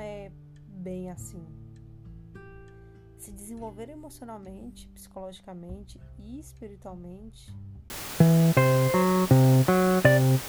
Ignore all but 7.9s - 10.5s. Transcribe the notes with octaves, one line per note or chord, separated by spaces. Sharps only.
E3
C3 C5
F#3
C3
F#3
C3 D5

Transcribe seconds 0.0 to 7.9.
é bem assim. Se desenvolver emocionalmente, psicologicamente e espiritualmente